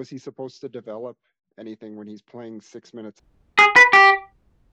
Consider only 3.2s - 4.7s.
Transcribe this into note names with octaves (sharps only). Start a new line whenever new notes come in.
G#4
B4
G4